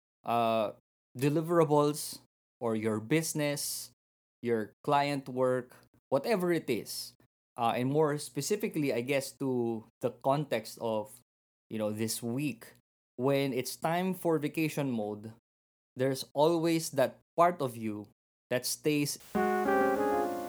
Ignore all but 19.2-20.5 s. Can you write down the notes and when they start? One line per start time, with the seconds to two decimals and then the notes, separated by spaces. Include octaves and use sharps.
19.35 G#3 F#4
19.65 C#4 G4
19.73 C4
19.81 C#4
19.96 D4 G#4
20.11 F4